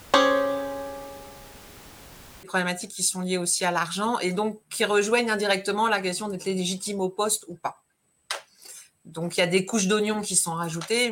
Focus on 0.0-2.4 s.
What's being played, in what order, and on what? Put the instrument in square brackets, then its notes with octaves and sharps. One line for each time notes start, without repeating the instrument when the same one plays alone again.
[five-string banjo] C#4 G4 G#4 C5 C#5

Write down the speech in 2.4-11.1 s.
problématiques qui sont liées aussi à l'argent et donc qui rejoignent indirectement la question d'être légitime au poste ou pas. Donc il y a des couches d'oignons qui sont rajoutées,